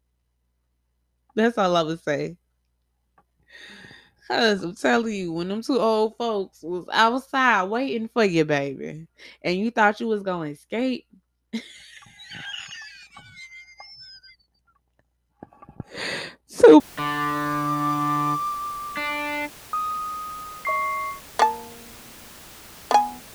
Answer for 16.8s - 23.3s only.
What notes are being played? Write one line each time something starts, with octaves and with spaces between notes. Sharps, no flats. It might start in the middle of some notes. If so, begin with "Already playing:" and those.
D3 D6
D4
D#6
D#5 C#6 C7
A#3 A5
B3 G#5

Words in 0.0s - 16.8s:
That's all I would say. Cause I'm telling you, when them two old folks was outside waiting for you, baby, and you thought you was gonna escape. two